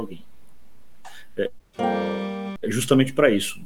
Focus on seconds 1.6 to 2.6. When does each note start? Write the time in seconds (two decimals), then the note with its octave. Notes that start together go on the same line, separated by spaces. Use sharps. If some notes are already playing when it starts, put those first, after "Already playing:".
1.79 F2 G3 A#3 G5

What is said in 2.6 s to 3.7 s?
justamente para isso.